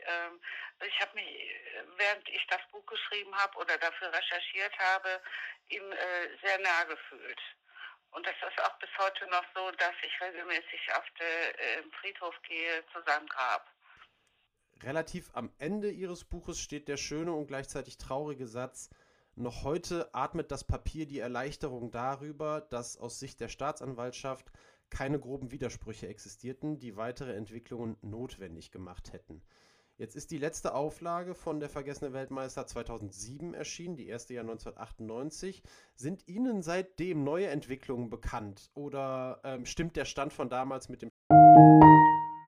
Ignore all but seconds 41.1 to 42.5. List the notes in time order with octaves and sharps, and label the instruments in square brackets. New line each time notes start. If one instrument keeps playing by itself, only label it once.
[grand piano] D#3 F5
D#3 G#5
A#5